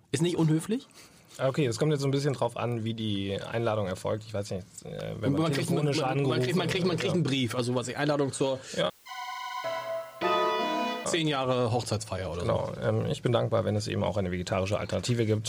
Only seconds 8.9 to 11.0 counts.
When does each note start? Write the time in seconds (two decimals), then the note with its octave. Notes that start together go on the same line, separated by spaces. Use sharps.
9.06 F#5 B5 C6
9.64 B2 C#5 E5
10.22 F#3 A3 F4 F#4 B4 D#5 A5
10.59 A3 B3 D#4 F5